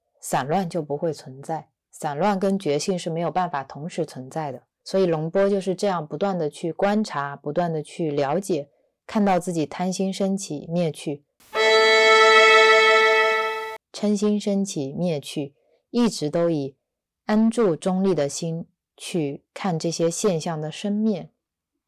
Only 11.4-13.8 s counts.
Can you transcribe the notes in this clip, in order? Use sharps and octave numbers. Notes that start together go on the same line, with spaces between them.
A4 E5